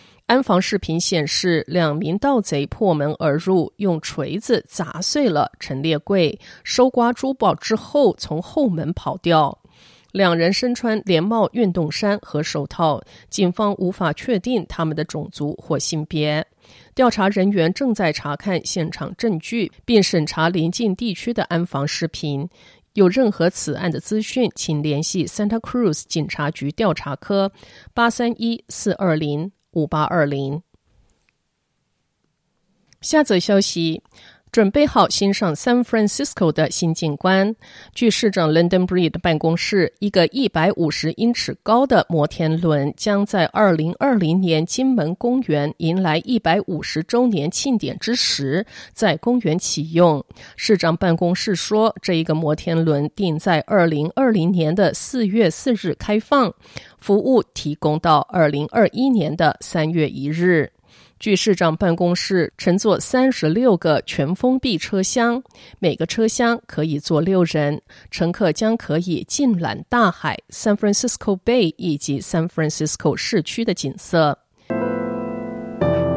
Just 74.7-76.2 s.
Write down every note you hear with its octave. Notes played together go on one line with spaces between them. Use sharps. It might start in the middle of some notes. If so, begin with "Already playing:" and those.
Already playing: A2 F3 B3 E4 C5 E5
B4
F2 C3 E3 D5